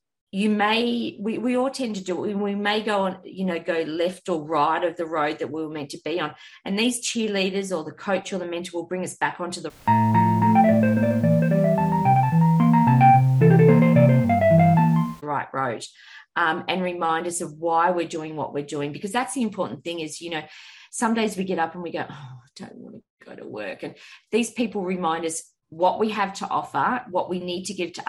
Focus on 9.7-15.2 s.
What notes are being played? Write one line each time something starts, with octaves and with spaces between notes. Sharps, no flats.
A2 A#5
F3 A#5
A3 A#5
G5
E5
A2 D5
C5
A#3 C5
D5
C5
E3 D5
C5
G3 D5
E5
E2 A5
A#5
C3 G5
G5
A5
E3
A#5
A#3 C6
A#5
C3 A5
G5
C3
E3 A4
G4
A4
A#3 C5
C5
C3 D5
C5
G2
F5
E5
E3
F5
A#3 A5
C6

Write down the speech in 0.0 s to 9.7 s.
you may we, we all tend to do it we may go on you know go left or right of the road that we were meant to be on and these cheerleaders or the coach or the mentor will bring us back onto the